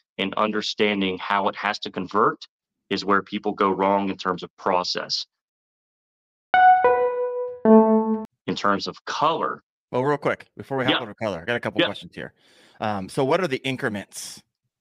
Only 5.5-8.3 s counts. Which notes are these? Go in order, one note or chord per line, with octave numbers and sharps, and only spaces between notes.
F#5
B4
A3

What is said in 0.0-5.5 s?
and understanding how it has to convert is where people go wrong in terms of process.